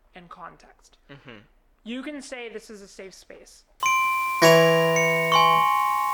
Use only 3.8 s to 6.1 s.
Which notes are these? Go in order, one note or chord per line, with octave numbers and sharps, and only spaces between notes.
C6 D7
E3 E4 C#5 A#6 F7
C#7
G#5 C6 C#6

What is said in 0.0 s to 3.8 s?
and context. Mm-hmm. You can say this is a safe space